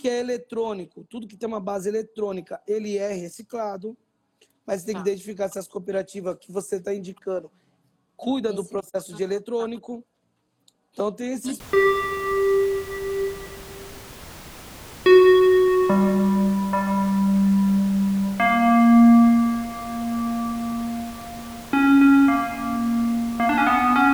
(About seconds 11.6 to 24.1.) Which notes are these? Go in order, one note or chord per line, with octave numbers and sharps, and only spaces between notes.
G4
F#4
G3
G3
A#3
C#4
C#4
A#3
A#3
D4
C#4
B3
C#4